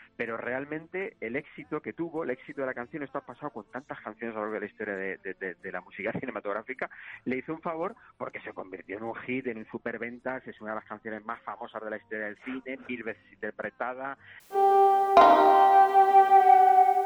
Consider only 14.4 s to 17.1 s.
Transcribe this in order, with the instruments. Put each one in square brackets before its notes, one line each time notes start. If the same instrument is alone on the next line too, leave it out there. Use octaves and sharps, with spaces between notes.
[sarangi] G4
[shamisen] D#4 F4 [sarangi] G4
[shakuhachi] F#5